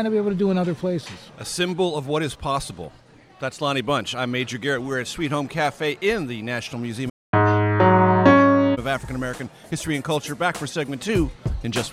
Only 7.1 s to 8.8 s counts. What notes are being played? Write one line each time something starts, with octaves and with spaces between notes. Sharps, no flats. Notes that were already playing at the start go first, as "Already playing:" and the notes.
G#2
F#3
C#4